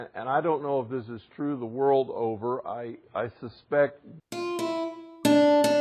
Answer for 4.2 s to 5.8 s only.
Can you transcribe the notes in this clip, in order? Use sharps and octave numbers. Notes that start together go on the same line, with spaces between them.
F4
E4
D4
D4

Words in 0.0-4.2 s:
and I don't know if this is true the world over, I, I suspect